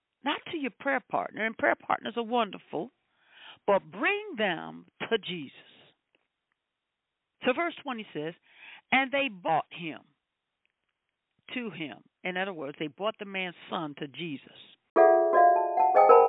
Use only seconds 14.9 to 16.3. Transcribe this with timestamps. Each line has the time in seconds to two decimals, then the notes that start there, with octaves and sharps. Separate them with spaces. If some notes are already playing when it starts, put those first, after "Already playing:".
14.96 F4 G#4 A4 D5 E5 F#5
15.33 F#4 D5 D#5 F5
15.56 A5
15.77 F#5 A5
15.94 G#4 C5 D#5 G5 G#5 D#6
16.09 A#4 C5 F#5 G#5 A5 B5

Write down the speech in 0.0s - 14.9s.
not to your prayer partner, and prayer partners are wonderful but bring them to Jesus. So verse 20 says, and they brought him to him. In other words, they brought the man's son to Jesus.